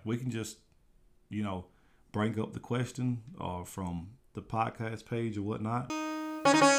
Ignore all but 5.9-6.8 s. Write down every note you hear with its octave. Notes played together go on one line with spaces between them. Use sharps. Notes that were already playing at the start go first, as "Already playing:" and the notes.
Already playing: D#4
C#4
D#4
C#4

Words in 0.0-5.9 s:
We can just, you know, bring up the question or from the podcast page or whatnot.